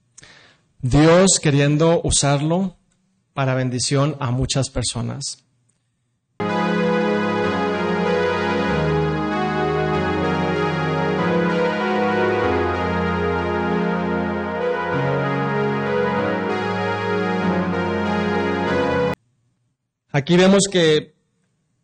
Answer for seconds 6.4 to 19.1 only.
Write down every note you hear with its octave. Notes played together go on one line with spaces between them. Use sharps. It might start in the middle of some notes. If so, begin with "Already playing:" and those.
Already playing: G#2 F3 G#3 G#4
B4
F#2 F3 G#3 G#4
A#4
B4
A#4
D#2 D#3 G#3 G#4
F#4
F2 D#3 F#3 G#4
A#4
G#4
G#2 F3 G#3 B4
A#4
F#4
F#4
F2 F3 G#3 G#4
A#4
A#4
A#4
F2 F3 G#3 A#4
B4
F#2 C#3 G#3 A#4
G#4
A#4
B4
G#2 F#3 A#4
G#4
A#4
F#2 F3 G#3
A#4
G#4
A#4
F2 C#3 F3 G#3 B4